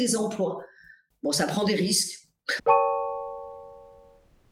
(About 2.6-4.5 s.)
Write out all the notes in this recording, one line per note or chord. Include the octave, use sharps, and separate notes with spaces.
A#4 C#5 G5 A5 C#6 D#7